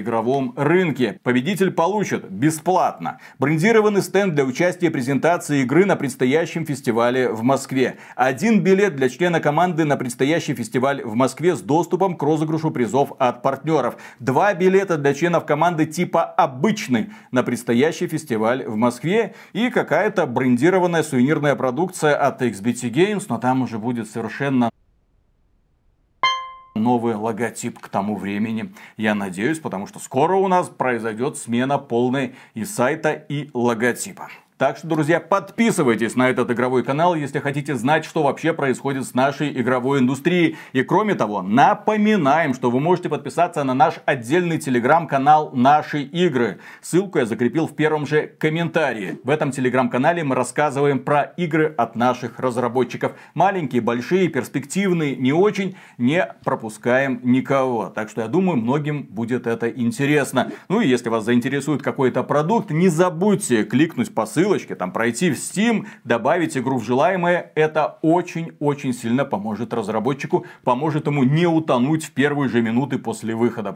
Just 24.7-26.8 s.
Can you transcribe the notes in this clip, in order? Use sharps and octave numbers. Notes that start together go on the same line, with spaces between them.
C6